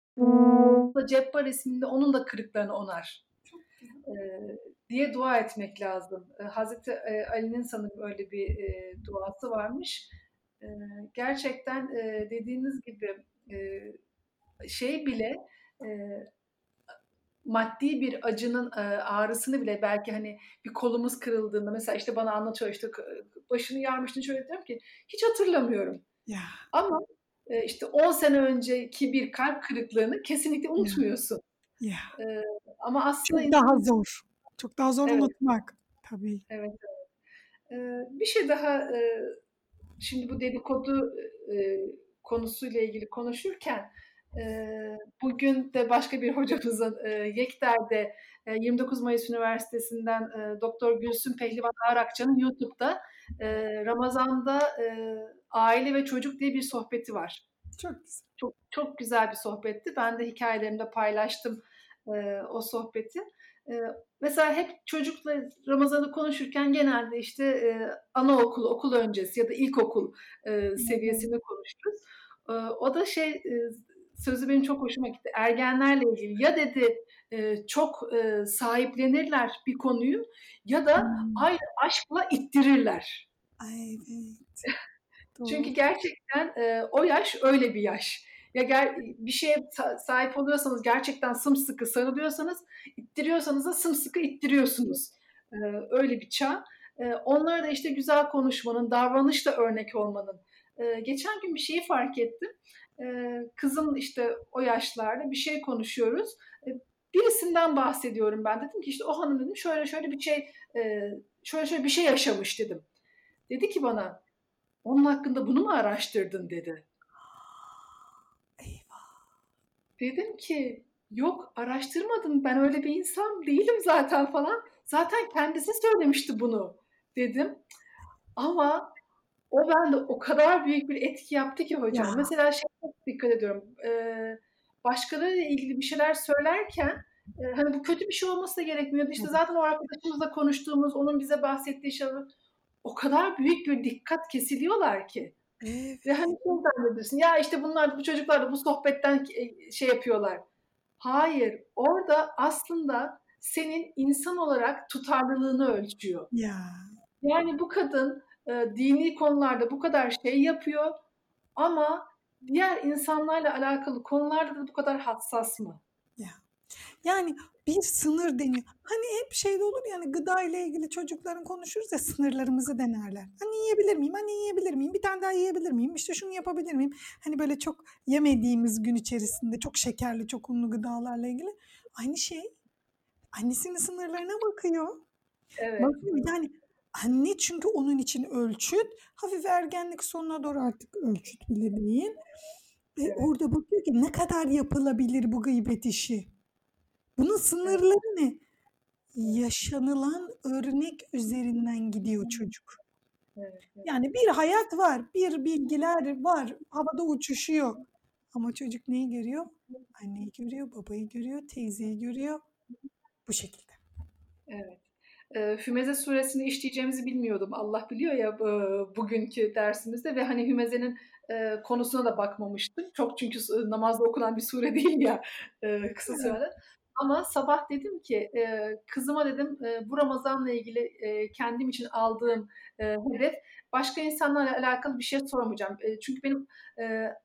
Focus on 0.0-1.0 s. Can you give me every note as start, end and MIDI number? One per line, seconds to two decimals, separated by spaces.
0.20 0.84 58
0.20 0.84 59